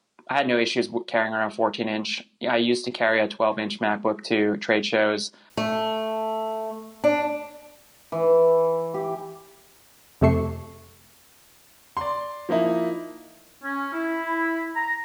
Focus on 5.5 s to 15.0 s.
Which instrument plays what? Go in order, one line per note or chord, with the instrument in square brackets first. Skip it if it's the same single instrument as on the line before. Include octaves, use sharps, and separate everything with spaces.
[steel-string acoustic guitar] A3
D4
[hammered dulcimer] E3
G4
[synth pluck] F2 C3 A3 A4 C#6 C7
[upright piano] D5 C6
F3 A#3 D#4 E4
[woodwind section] C#4
E4
A#5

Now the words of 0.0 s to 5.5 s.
I had no issues carrying around 14 inch. I used to carry a 12 inch MacBook to trade shows,